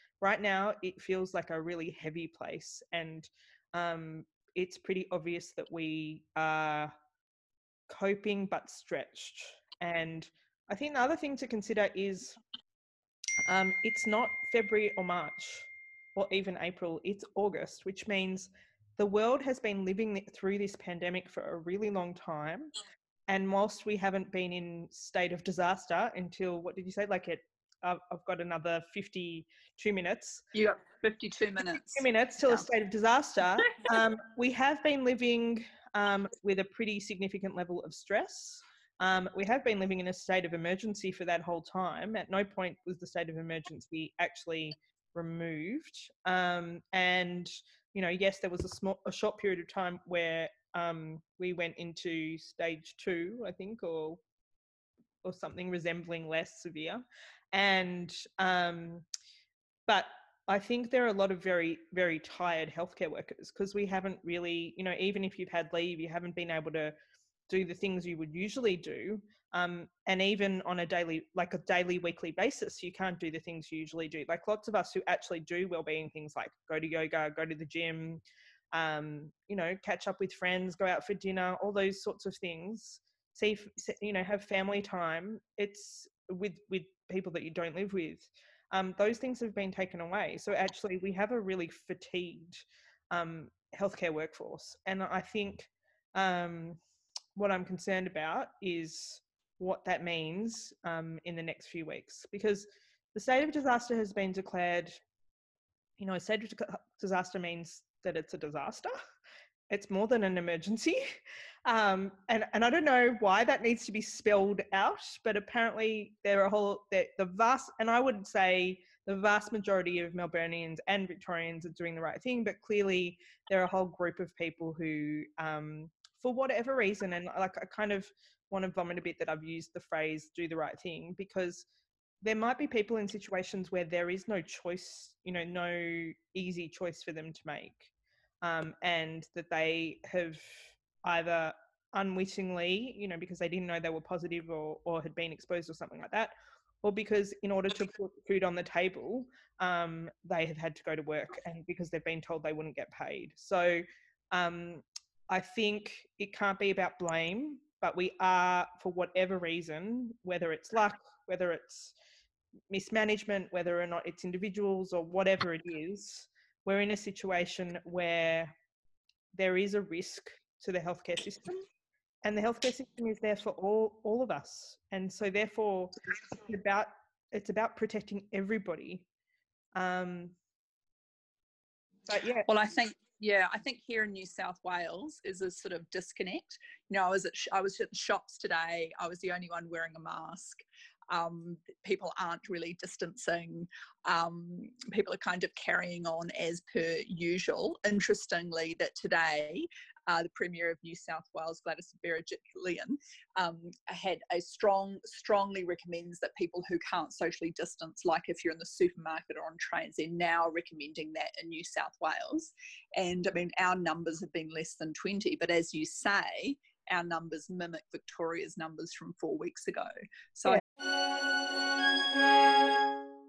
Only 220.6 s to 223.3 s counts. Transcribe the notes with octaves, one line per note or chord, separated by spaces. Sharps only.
C#4 F#4 F#6
F#6
C#4 F#4 F#6
G#6
C#4 G#4 G#6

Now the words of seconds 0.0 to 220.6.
right now, it feels like a really heavy place, and um, it's pretty obvious that we are coping but stretched and I think the other thing to consider is um, it's not February or March or even April, it's August, which means the world has been living through this pandemic for a really long time. And whilst we haven't been in state of disaster until what did you say? Like it, uh, I've got another fifty-two minutes. You got fifty-two minutes. Two minutes till yeah. a state of disaster. um, we have been living um, with a pretty significant level of stress. Um, we have been living in a state of emergency for that whole time. At no point was the state of emergency actually removed. Um, and you know, yes, there was a small, a short period of time where um, we went into stage two, I think, or or something resembling less severe. And um, but I think there are a lot of very, very tired healthcare workers because we haven't really, you know, even if you've had leave, you haven't been able to do the things you would usually do um, and even on a daily like a daily weekly basis you can't do the things you usually do like lots of us who actually do well-being things like go to yoga go to the gym um, you know catch up with friends go out for dinner all those sorts of things see you know have family time it's with with people that you don't live with um, those things have been taken away so actually we have a really fatigued um, healthcare workforce and i think um, what I'm concerned about is what that means um, in the next few weeks because the state of disaster has been declared. You know, a state of disaster means that it's a disaster. It's more than an emergency. Um, and, and I don't know why that needs to be spelled out, but apparently there are a whole, the, vast, and I would say the vast majority of Melburnians and Victorians are doing the right thing, but clearly there are a whole group of people who um, for whatever reason and like i kind of want to vomit a bit that i've used the phrase do the right thing because there might be people in situations where there is no choice you know no easy choice for them to make um, and that they have either unwittingly you know because they didn't know they were positive or, or had been exposed or something like that or because in order to put food on the table um, they have had to go to work and because they've been told they wouldn't get paid. So um, I think it can't be about blame, but we are, for whatever reason, whether it's luck, whether it's mismanagement, whether or not it's individuals or whatever it is, we're in a situation where there is a risk to the healthcare system. And the healthcare system is there for all, all of us. And so therefore it's about it's about protecting everybody. Um, but yeah. Well, I think yeah, I think here in New South Wales is a sort of disconnect. You know, I was at sh- I was at the shops today. I was the only one wearing a mask. Um, people aren't really distancing. Um, people are kind of carrying on as per usual. Interestingly, that today uh, the Premier of New South Wales, Gladys Berejiklian, um, had a strong, strongly recommends that people who can't socially distance, like if you're in the supermarket or on trains, they're now recommending that in New South Wales. And I mean, our numbers have been less than 20, but as you say, our numbers mimic Victoria's numbers from four weeks ago. So yeah.